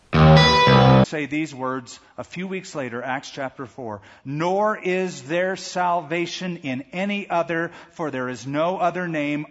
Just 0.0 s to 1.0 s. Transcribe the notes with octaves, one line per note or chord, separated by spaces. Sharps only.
D#2
B4
C2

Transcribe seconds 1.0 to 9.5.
say these words a few weeks later, Acts chapter 4. Nor is there salvation in any other, for there is no other name